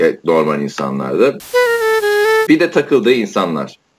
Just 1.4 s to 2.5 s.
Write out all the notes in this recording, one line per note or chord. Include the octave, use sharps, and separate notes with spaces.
B4
A#4
A#4
A4
G#4
A4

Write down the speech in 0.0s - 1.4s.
normal insanlarda.